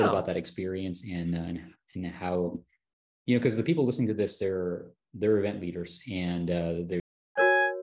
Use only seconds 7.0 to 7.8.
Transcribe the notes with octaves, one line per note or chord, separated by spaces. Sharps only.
F#4 A#4 C#5 G#5